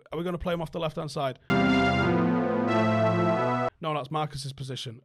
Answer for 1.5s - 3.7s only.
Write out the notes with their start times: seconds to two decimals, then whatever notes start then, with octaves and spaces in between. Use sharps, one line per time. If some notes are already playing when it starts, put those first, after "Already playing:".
Already playing: E2 C3 G3 F5
1.69 F5
2.01 A2 F3 B3
2.67 A2 F3 A3 E5
3.32 B2 B3